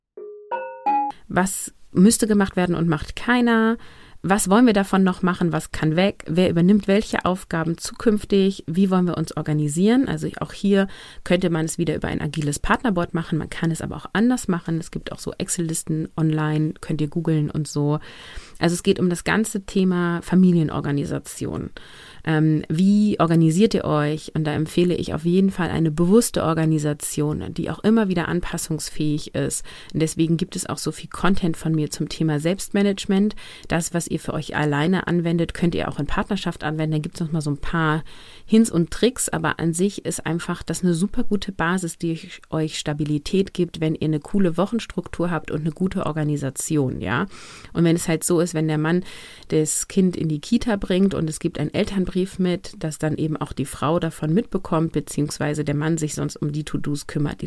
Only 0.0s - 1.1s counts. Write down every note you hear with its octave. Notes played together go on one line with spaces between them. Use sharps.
G#4
C5 A#5
D4 G#5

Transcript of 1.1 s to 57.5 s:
Was müsste gemacht werden und macht keiner? Was wollen wir davon noch machen, was kann weg, wer übernimmt welche Aufgaben zukünftig, wie wollen wir uns organisieren. Also auch hier könnte man es wieder über ein agiles Partnerboard machen, man kann es aber auch anders machen. Es gibt auch so Excel-Listen online, könnt ihr googeln und so. Also es geht um das ganze Thema Familienorganisation. Ähm, wie organisiert ihr euch? Und da empfehle ich auf jeden Fall eine bewusste Organisation, die auch immer wieder anpassungsfähig ist. Und deswegen gibt es auch so viel Content von mir zum Thema Selbstmanagement. Das, was ihr für euch alleine anwendet, könnt ihr auch in Partnerschaft anwenden. Da gibt es noch mal so ein paar Hints und Tricks, aber an sich ist einfach das eine super gute Basis, die euch Stabilität gibt, wenn ihr eine coole Wochenstruktur habt und eine gute Organisation, ja. Und wenn es halt so ist, wenn der Mann das Kind in die Kita bringt und es gibt einen Elternbrief mit, dass dann eben auch die Frau davon mitbekommt, beziehungsweise der Mann sich sonst um die To-Dos kümmert, die